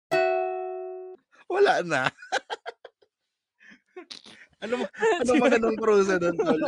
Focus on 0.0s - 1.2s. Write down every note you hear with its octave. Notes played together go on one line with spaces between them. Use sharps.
F#4 E5